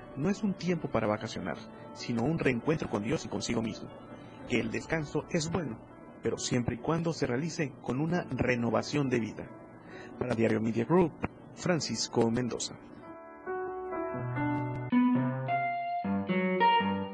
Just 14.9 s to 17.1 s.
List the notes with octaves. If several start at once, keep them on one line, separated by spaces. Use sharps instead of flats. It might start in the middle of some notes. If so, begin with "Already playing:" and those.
B3
C3
F5
G2
F#3
A#4
G2